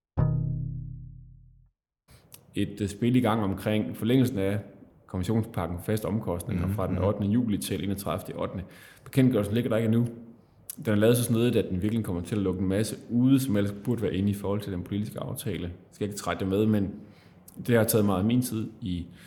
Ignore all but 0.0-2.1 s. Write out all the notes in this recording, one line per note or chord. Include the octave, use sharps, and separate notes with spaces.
F1 B2 D#3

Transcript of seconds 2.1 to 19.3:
et øh, spil i gang omkring forlængelsen af kommissionspakken fast omkostninger mm, fra den 8. Mm. juli til 31. 8. Bekendtgørelsen ligger der ikke endnu. Den er lavet så snedigt, at den virkelig kommer til at lukke en masse ude, som ellers burde være inde i forhold til den politiske aftale. Jeg skal ikke trætte med, men det har taget meget af min tid i,